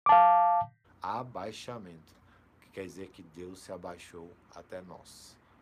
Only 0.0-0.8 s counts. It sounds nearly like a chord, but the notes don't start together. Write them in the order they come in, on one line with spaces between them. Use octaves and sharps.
D6 A5 F5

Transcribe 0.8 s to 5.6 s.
abaixamento, que quer dizer que Deus se abaixou até nós.